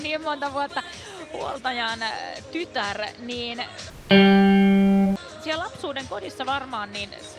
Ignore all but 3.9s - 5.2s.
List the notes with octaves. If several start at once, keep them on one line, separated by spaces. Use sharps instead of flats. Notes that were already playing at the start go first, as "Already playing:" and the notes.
G3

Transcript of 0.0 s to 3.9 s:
niin monta vuotta huoltajan tytär, niin